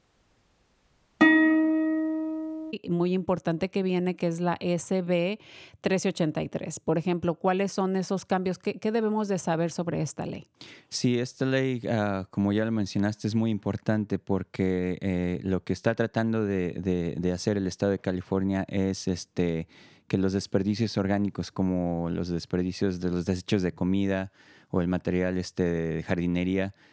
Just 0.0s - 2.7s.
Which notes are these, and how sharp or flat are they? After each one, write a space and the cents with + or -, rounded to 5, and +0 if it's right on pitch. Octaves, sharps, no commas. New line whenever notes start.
D#4 +25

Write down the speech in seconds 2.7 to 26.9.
muy importante que viene, que es la SB 1383. Por ejemplo, ¿cuáles son esos cambios? ¿Qué, debemos de saber sobre esta ley? Sí, esta ley, ah, como ya lo mencionaste, es muy importante porque eh, lo que está tratando de, de, hacer el Estado de California es este que los desperdicios orgánicos como los desperdicios de los desechos de comida o el material este de jardinería